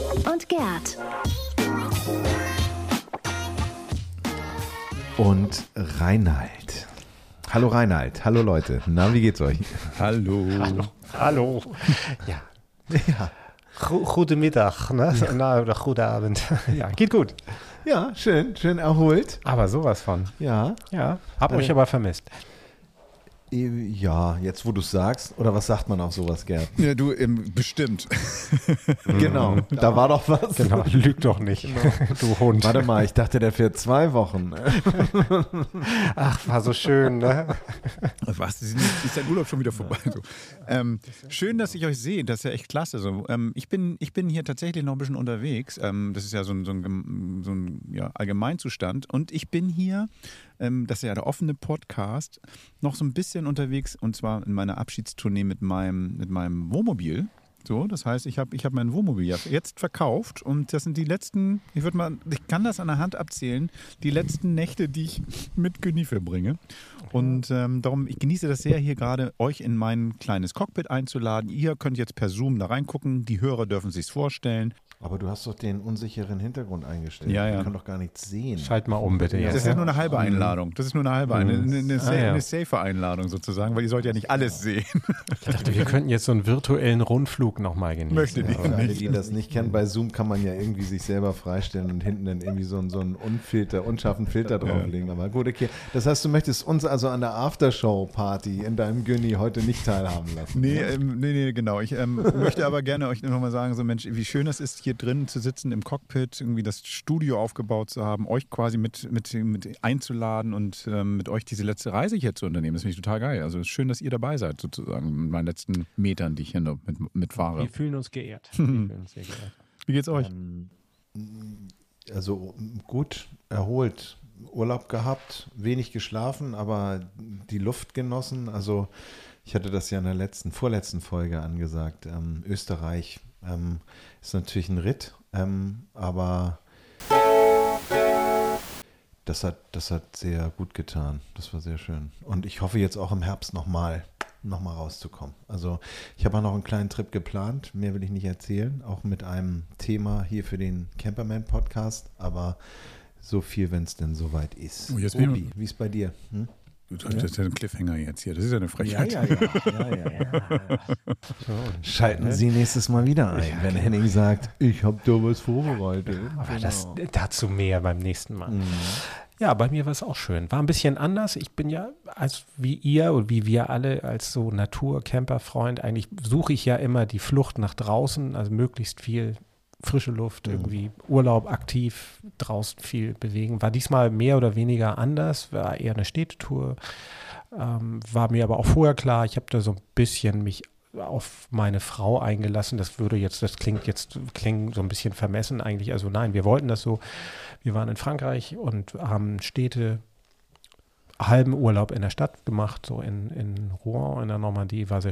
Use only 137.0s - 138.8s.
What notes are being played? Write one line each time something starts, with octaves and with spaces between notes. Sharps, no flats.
A3 C#4 A4
A3 C#4 F#4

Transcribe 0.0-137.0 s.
und Gerd. Und Reinhard. Hallo Reinhard, hallo Leute. Na, wie geht's euch? Hallo. Hallo. Hallo. Ja. Go guten Mittag, ne? Na, oder guten Abend. Ja, geht gut. Ja, schön, schön erholt. Aber sowas von. Ja. Ja, hab Äh. euch aber vermisst. Ja, jetzt wo du sagst, oder was sagt man auf sowas, Gerd? Ja, du, ähm, bestimmt. Genau, da war doch was. Genau, lüg doch nicht, du Hund. Warte mal, ich dachte, der fährt zwei Wochen. Ach, war so schön, ne? Was? Ist dein Urlaub schon wieder vorbei? So. Ähm, schön, dass ich euch sehe. Das ist ja echt klasse. So, ähm, ich, bin, ich bin hier tatsächlich noch ein bisschen unterwegs. Ähm, das ist ja so ein, so ein, so ein ja, Allgemeinzustand. Und ich bin hier, ähm, das ist ja der offene Podcast, noch so ein bisschen unterwegs. Und zwar in meiner Abschiedstournee mit meinem, mit meinem Wohnmobil. So, das heißt, ich habe ich hab mein Wohnmobil jetzt verkauft und das sind die letzten, ich würde mal, ich kann das an der Hand abzählen, die letzten Nächte, die ich mit Günni verbringe. Und ähm, darum, ich genieße das sehr, hier gerade euch in mein kleines Cockpit einzuladen. Ihr könnt jetzt per Zoom da reingucken, die Hörer dürfen sich's vorstellen. Aber du hast doch den unsicheren Hintergrund eingestellt. Ja, ja. Wir können doch gar nichts sehen. Schalt mal um, bitte. Das Jetzt. ist ja nur eine halbe Einladung. Das ist nur eine halbe, eine, eine, eine, Ah, sa- ja. eine safe Einladung sozusagen, weil ihr sollt ja nicht alles sehen. Ich dachte, wir könnten jetzt so einen virtuellen Rundflug nochmal genießen. Möchte die. Für alle, die das nicht kennen, bei Zoom kann man ja irgendwie sich selber freistellen und hinten dann irgendwie so einen, so einen Unfilter, unscharfen Filter drauflegen. Aber gut, okay. Das heißt, du möchtest uns also an der Aftershow-Party in deinem Günni heute nicht teilhaben lassen. Nee, ähm, nee, nee, genau. Ich ähm, möchte aber gerne euch nochmal sagen, so Mensch, wie schön es ist, hier drin zu sitzen im Cockpit, irgendwie das Studio aufgebaut zu haben, euch quasi mit, mit, mit einzuladen und ähm, mit euch diese letzte Reise hier zu unternehmen. Das finde ich total geil. Also es ist schön, dass ihr dabei seid, sozusagen, mit meinen letzten Metern, die ich hier noch mit, mitfahre. Wir fühlen uns geehrt. Wir fühlen uns sehr geehrt. Wie geht's euch? Also gut, erholt, Urlaub gehabt, wenig geschlafen, aber die Luft genossen. Also ich hatte das ja in der letzten, vorletzten Folge angesagt. Ähm, Österreich ähm, ist natürlich ein Ritt, ähm, aber